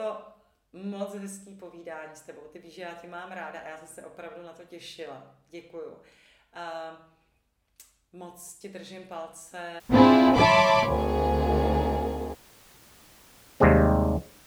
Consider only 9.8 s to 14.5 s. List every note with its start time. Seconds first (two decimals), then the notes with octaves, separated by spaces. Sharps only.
9.91 C4 D4 E4 F4 G#4
10.36 C#5 E5 A5 B5 C6 D6
10.88 G#1 D2 G#4
13.60 D#2 C3 G3 G#3 C4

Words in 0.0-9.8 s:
to moc hezký povídání s tebou. Ty víš, že já tě mám ráda a já jsem se opravdu na to těšila. Děkuju. Eh, Moc ti držím palce